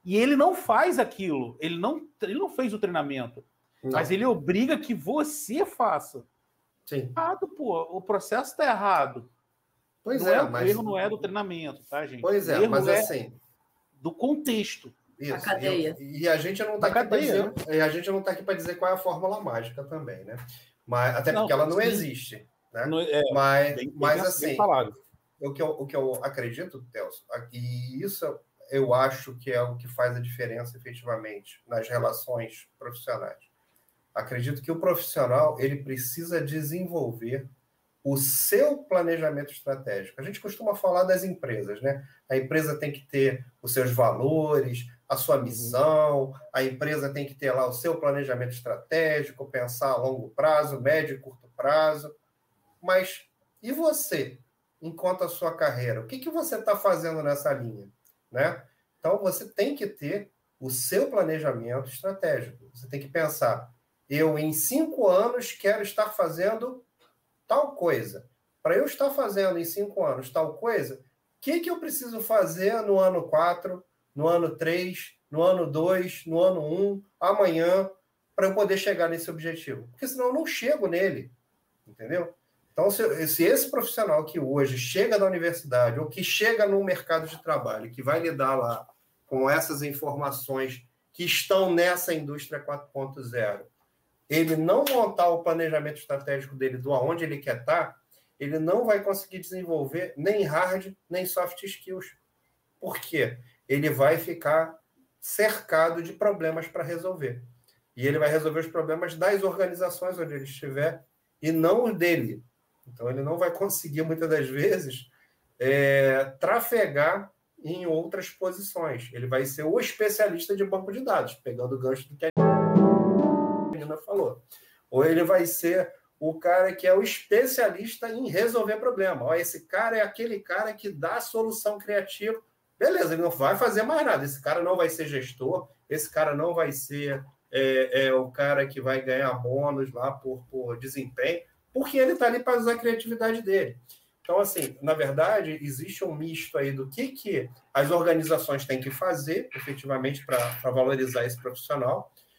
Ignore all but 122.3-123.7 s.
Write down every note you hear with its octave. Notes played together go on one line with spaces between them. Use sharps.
E3 G#3 G4 A4 C#5
F#3 G3 A3 E4 F#4
D4 D#4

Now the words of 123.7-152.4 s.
Nina falou ou ele vai ser o cara que é o especialista em resolver problema. Ó, esse cara é aquele cara que dá solução criativa. Beleza, ele não vai fazer mais nada. Esse cara não vai ser gestor, esse cara não vai ser é, é o cara que vai ganhar bônus lá por, por desempenho, porque ele está ali para usar a criatividade dele. Então, assim, na verdade, existe um misto aí do que, que as organizações têm que fazer, efetivamente, para valorizar esse profissional,